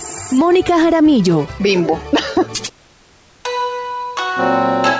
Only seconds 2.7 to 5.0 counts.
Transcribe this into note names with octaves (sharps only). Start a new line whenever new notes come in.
B4
F#4 C#6
A#2 F#3 C4
C#4 E4 A4